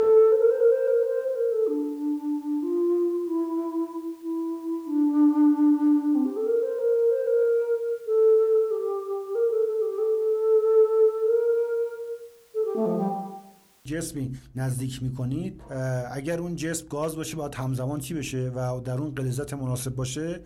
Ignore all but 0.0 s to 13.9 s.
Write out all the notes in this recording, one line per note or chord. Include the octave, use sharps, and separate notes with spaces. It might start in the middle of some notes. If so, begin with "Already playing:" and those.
Already playing: A4
C5
A#4
C5
A#4
C5
A#4
C5
C5
A#4
A4
D4
F4
E4
E4
D4
C4
G4
A4
A#4
C5
A#4
C5
A#4
A4
G4
A#4
A4
A4
G4
A4
A#4
A4
G4
A3
F3
G3